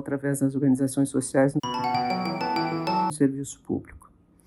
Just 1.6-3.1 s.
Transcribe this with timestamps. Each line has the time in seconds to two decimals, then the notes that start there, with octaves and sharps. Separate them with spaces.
1.63 B2 B5
1.74 A5
1.79 B2 F#5
1.94 B2 G5
2.10 F#3 G5
2.25 E3 G5
2.41 B3 A5
2.56 E3 G5
2.72 E3
2.87 F#3 A5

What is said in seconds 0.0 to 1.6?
através das organizações sociais no